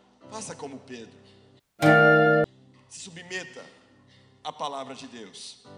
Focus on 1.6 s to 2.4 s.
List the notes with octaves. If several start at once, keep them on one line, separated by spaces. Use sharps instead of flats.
D#3 A3 D5 F5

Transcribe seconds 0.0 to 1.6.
faça como Pedro.